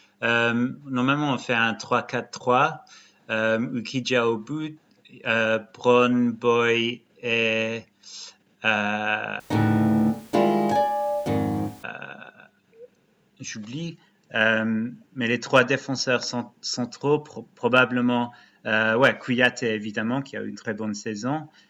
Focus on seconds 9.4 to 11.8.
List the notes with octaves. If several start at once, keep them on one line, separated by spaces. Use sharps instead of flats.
D2 A2 C#3 E3 D#4
D#3 G3 G#3 E4 F4
D5 G#5
F2 G#2 D#3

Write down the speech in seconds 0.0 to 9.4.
normalement, on fait un 3-4-3. Ukija au but, Bron, Boy et